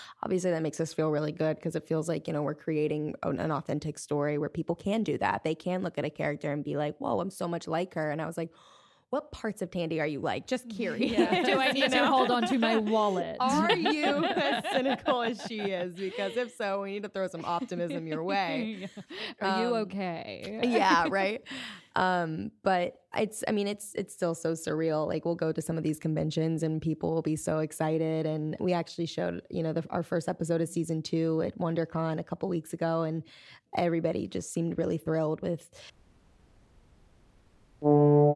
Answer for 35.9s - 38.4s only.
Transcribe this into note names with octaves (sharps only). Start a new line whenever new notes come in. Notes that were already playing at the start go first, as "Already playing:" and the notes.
D3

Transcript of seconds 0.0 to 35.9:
obviously that makes us feel really good because it feels like, you know, we're creating an, an authentic story where people can do that. They can look at a character and be like, whoa, I'm so much like her. And I was like, what parts of Tandy are you like? Just curious. Do I need to hold on to my wallet? Are you as cynical as she is? Because if so, we need to throw some optimism your way. Are you um, okay? yeah, right. Um, but it's, I mean, it's it's still so surreal. Like we'll go to some of these conventions and people will be so excited. And we actually showed, you know, the, our first episode of season two at WonderCon a couple weeks ago, and everybody just seemed really thrilled with